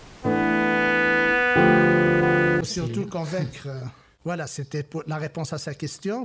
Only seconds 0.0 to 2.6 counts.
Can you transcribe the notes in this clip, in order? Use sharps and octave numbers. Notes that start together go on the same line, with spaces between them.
E3 A3 B3 D4
D2 D3 F3 C4 G4
B3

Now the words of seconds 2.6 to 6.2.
aussi. surtout convaincre. Euh, voilà, c'était la réponse à sa question,